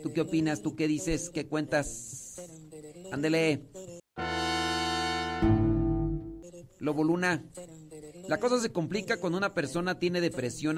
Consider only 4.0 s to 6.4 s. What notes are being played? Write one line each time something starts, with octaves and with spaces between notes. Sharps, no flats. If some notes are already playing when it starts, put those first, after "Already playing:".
E2 F4 A4 F#5
G1 A2 D#3 E4